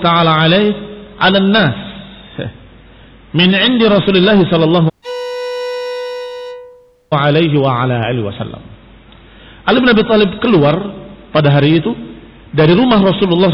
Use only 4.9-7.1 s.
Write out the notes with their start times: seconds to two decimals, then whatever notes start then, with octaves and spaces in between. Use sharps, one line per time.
5.05 B4 A#5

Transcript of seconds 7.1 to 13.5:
alaihi wa ala wasallam. Ali bin Abi Thalib keluar pada hari itu dari rumah Rasulullah